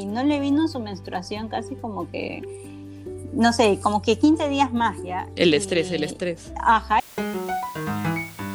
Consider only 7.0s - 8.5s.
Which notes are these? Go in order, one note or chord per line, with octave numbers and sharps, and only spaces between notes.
G#3
F#3
F#5
B5
D#3
G#2
E3
C#7
G2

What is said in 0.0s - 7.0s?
no le vino su menstruación casi como que, no sé, como que 15 días más ya. El estrés, Y- el estrés. Ajá,